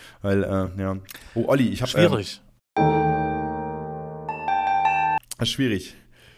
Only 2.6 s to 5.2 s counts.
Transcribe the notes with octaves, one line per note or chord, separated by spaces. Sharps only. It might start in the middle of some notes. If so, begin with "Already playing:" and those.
D#2 D#3 A3 D#4 A4 G5
A5
G5
G5
A5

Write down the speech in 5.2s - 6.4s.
Ähm, schwierig.